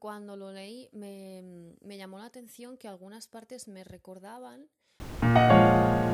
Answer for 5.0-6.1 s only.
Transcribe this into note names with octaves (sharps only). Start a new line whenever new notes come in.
A#2
D#5 F#5
F3 G#3 C#5 F5